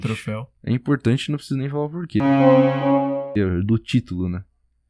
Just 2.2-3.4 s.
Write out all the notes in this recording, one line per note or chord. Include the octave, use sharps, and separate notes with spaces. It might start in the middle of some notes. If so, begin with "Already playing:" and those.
Already playing: C#3
C4
C#4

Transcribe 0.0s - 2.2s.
troféu. É importante, não preciso nem falar porquê.